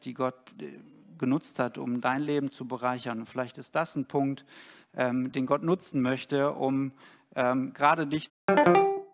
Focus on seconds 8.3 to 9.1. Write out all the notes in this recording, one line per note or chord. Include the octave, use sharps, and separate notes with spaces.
G3
D4
F3
G4